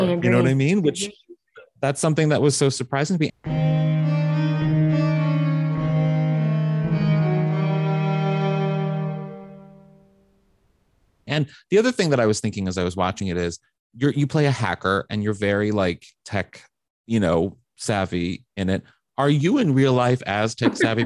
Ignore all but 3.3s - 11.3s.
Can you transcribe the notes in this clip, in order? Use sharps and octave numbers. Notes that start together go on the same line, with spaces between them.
D#3 C4
D4
D#4
D#3
D4
C#4
D#3 C4
A3
E3
D#3 G#3
F#3
G3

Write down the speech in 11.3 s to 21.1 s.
And the other thing that I was thinking as I was watching it is you're you play a hacker and you're very like tech, you know, savvy in it. Are you in real life as tech savvy?